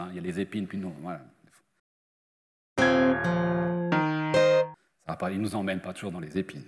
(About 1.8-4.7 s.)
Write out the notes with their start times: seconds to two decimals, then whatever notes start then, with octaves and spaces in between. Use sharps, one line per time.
2.78 D#1 C3 C4 F4 G#6
3.24 F3
3.92 D#3
4.34 C5 D#5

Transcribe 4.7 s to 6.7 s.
il ne nous emmène pas toujours dans les épines.